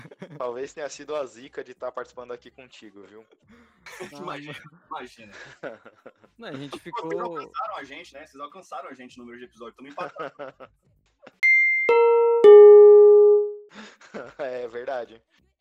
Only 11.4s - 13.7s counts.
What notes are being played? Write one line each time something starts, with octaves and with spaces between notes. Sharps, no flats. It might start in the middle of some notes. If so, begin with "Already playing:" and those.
C7
A#4
G#4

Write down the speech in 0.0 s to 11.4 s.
talvez tenha sido a zica de estar tá participando aqui contigo, viu? imagina, imagina. Não, a gente ficou. Vocês alcançaram a gente, né? Vocês alcançaram a gente no número de episódio, estamos empatados.